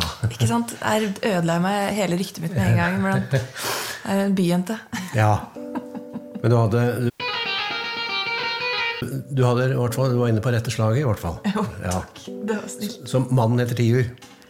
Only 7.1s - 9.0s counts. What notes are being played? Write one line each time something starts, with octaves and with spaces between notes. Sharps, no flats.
B4
G#4
A#4
G4
G#4
A#4
A#4
A#4
G4
A#4
B4
A#4
B4
G#4
A#4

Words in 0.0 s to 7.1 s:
Ikke sant? Der ødela jeg meg hele ryktet mitt med en gang. Men det er en byjente. Ja. Men du hadde,